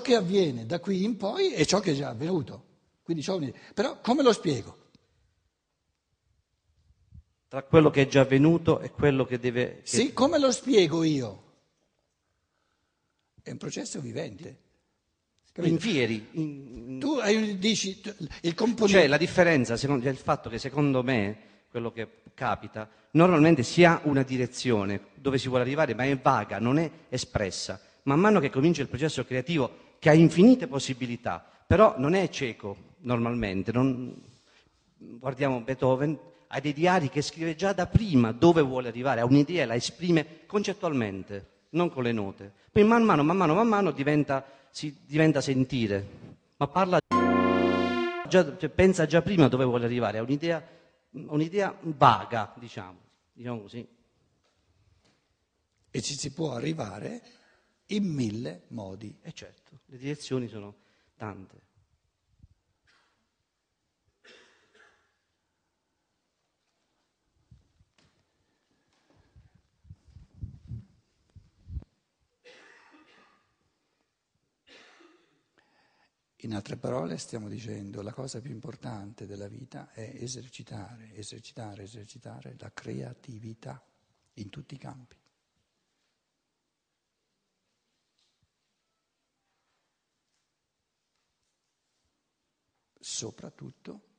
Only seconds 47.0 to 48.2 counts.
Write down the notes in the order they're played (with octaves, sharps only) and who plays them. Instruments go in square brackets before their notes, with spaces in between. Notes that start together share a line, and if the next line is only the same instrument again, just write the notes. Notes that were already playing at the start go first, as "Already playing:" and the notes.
[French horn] F#2 [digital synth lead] B3 [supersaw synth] F4 [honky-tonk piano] C6